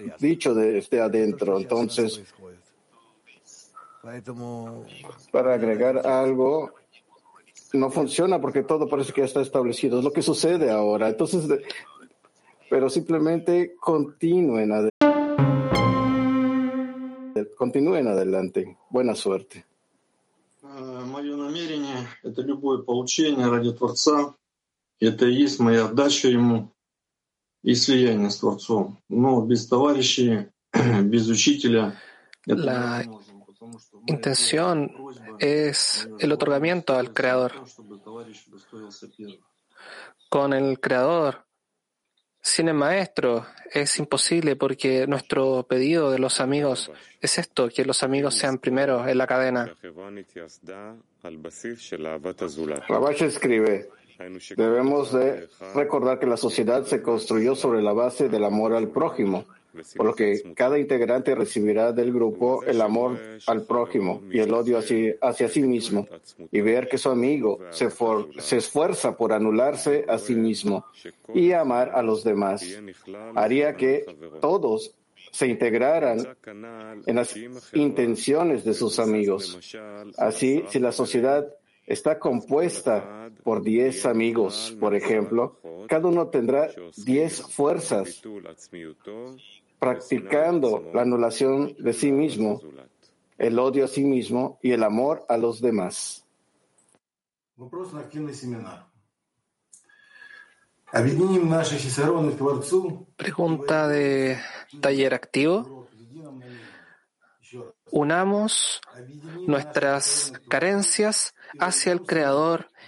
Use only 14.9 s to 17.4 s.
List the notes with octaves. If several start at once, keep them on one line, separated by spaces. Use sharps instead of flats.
D4
C#3 C4
B1 A#2 C6